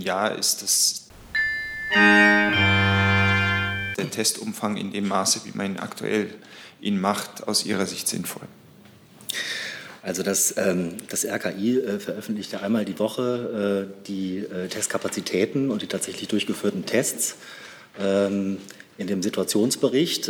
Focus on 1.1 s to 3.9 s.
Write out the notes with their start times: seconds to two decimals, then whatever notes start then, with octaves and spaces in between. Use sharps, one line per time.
1.35 A6 C7
1.92 G#3 D#4 A#5 G6 C7 F#7
2.53 G2 F4 D7 G7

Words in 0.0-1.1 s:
ja, ist das